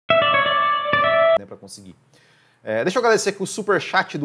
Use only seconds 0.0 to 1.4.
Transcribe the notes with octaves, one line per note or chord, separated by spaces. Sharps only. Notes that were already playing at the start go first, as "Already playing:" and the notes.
E5
D5
C#5
D5
D5
E5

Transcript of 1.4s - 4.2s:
né, para conseguir. É, deixa eu agradecer aqui o super chat do